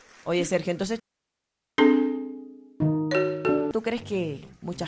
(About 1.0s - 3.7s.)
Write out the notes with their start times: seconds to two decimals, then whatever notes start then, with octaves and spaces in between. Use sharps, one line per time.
1.78 C4 D4 G#4 A4
2.80 D#3 D#4
3.11 F#4 C#5
3.45 D4 F#4 A4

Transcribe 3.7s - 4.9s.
tú crees que mucha